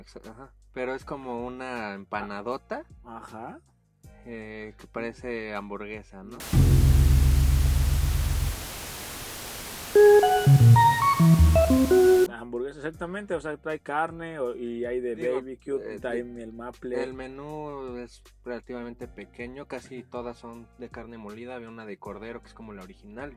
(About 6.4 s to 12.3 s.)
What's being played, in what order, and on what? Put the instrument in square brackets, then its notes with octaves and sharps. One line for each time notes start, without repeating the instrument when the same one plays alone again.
[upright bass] F1 C#2
[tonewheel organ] G#4
F#5
C#3
A#2
A#5
C#6
E3
D#2
E5
C4
F#4